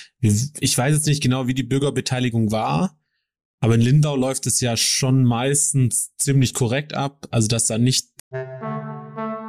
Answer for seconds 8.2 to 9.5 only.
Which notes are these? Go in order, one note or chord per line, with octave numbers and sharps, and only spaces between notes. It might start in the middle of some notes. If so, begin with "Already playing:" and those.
C3
D3 A3
A3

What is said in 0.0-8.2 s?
ich weiß jetzt nicht genau, wie die Bürgerbeteiligung war, aber in Lindau läuft es ja schon meistens ziemlich korrekt ab, also dass da nicht